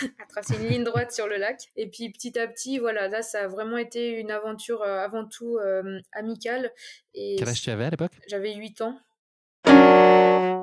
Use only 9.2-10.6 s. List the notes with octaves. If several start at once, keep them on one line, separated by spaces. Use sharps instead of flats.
F#3 C#4 D4 A#4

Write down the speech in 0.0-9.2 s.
à tracer une ligne droite sur le lac. Et puis petit à petit, voilà, là, ça a vraiment été une aventure euh, avant tout euh, amicale. Et Quel âge tu avais à l'époque? J'avais 8 ans